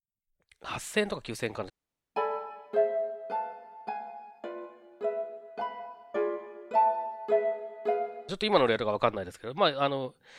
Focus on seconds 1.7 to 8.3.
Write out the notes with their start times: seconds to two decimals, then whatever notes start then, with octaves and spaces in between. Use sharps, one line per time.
2.16 A4 D5 G#5 B5
2.73 G#4 C5 E5
3.30 B4 F5 A5
3.87 B4 F5 G#5
4.44 F4 B4 D5
5.01 G#4 B4 E5
5.57 B4 F5 G#5 B5
6.14 F4 G#4 B4 D5
6.71 B4 E5 A5
7.28 G#4 B4 E5
7.85 G#4 B4 F5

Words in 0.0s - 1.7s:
8000とか9000かな。